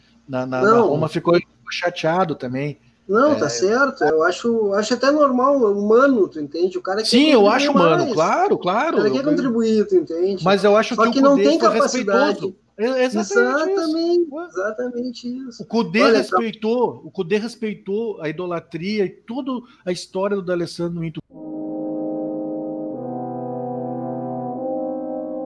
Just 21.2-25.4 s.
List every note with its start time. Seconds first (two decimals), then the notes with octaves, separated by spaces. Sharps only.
21.32 E2 D#3 A3 C4 D#4
22.91 C3 E3 B3 E4
24.50 B2 F#3 C4 D#4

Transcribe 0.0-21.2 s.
na, na, na Roma ficou chateado também. Não, tá é... tá certo. Eu acho, acho até normal, humano, tu entende? O cara Sim, eu acho humano, claro, claro. O cara quer contribuir, tu entende? Mas eu acho Só que, que não tem capacidade. É exatamente, exatamente isso. Exatamente isso. O Cudê Olha, respeitou, tá... o Cudê respeitou a idolatria e toda a história do D'Alessandro no Inter.